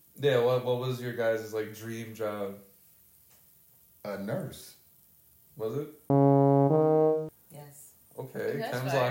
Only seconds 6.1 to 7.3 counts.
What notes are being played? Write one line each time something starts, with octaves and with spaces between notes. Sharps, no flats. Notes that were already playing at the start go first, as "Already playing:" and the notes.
Already playing: C#3
D#3